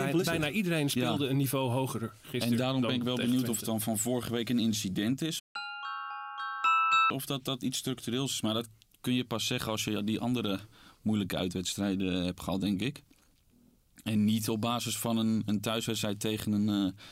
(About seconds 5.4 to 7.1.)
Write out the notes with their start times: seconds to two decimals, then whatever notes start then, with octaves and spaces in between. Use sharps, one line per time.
5.55 G#5 F6 F7
5.83 C#6 E6 G6
6.10 G#5
6.38 C#6 E6 G6
6.64 B5 E6 E7
6.91 E6 G6 E7